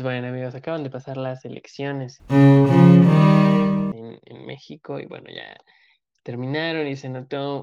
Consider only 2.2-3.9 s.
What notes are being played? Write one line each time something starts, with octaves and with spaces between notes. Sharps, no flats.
C#3
C#3 F3
D#3 G3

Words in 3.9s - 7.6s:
en, en México y bueno, ya terminaron y se notó